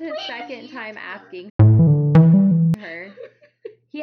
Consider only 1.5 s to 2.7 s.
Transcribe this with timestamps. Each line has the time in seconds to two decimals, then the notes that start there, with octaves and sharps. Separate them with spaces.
1.59 A2
1.79 E3
1.87 D3
2.15 E3
2.34 G3
2.51 E3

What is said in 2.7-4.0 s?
her. He